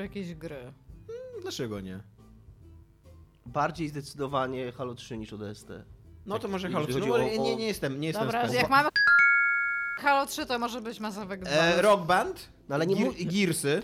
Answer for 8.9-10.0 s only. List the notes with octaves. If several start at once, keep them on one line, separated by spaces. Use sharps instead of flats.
G#6
F6
C#7